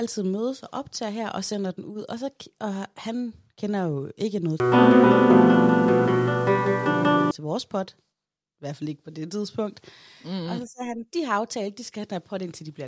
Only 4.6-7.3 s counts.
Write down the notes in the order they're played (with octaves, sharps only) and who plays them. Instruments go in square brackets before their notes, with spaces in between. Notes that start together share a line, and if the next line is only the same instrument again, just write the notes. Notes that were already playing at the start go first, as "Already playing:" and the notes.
Already playing: [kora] B2
[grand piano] B3 [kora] D4
[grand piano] A3 C4
[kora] B2
[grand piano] G3 B3
[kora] D4
[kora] B2 [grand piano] F3 A3
[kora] D4
D4
B2
B2
D4
G3
G3
[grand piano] D3 F3 [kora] D4
[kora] D4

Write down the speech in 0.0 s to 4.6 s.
altid mødes og optager her og sender den ud. Og, så, og han kender jo ikke noget